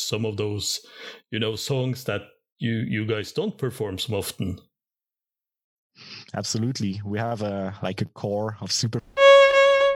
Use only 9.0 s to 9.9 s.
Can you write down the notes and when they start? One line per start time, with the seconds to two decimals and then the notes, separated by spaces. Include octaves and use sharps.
9.18 C#5
9.53 C#5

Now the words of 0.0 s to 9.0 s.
some of those you know songs that you you guys don't perform so often. Absolutely. We have a like a core of super